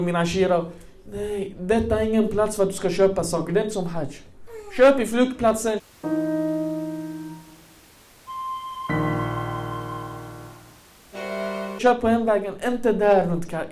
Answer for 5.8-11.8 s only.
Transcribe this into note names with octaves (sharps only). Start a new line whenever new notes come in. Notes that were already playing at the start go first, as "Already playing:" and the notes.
E3 D#4 D#5
C6
A#1 D#3 B6
G3 F#4 A#4 C5 E5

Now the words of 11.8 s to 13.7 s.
köp på hemvägen. Inte där runt Kar